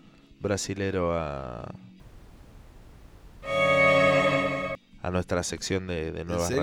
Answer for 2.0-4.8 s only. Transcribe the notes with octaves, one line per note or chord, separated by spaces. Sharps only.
F#2 D3 C#5 D#5 E5 C#6